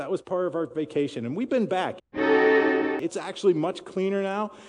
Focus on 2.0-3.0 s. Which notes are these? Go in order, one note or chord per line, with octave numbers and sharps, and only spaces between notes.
C#4 D#4 F#4 G4 A4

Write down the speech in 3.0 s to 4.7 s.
It's actually much cleaner now.